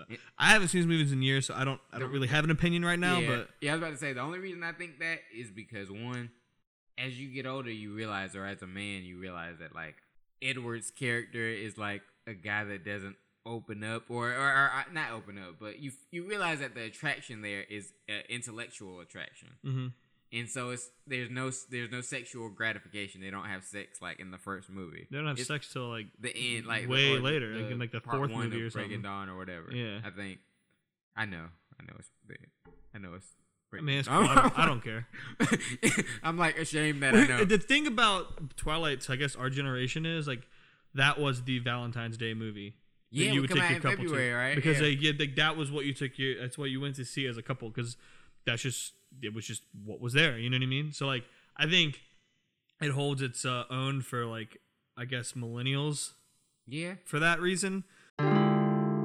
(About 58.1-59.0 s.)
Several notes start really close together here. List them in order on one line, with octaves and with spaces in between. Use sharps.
D3 G4 F4 G#3 E4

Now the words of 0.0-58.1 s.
Uh, yeah. I haven't seen these movies in years, so I don't I don't really have an opinion right now. yeah, But yeah, I was about to say the only reason I think that is because one, as you get older, you realize, or as a man, you realize that like Edward's character is like a guy that doesn't open up, or or, or uh, not open up, but you you realize that the attraction there is uh, intellectual attraction. Mhm. And so it's there's no there's no sexual gratification. They don't have sex like in the first movie. they don't have It's sex till like the end, like way later, like in, like, the fourth one movie or something. Breaking Dawn or whatever. Yeah. I think. I know, I know it's, I know it's. I mean, it's cool. I, don't, I don't care. I'm like ashamed that I know. the thing about Twilight, I guess our generation is like that was the Valentine's Day movie. Yeah, it would come out in February, right? Because Yeah. they, yeah, like that was what you took your that's what you went to see as a couple because that's just it was just what was there. You know what I mean? So like I think it holds its uh, own for like I guess millennials yeah, for that reason.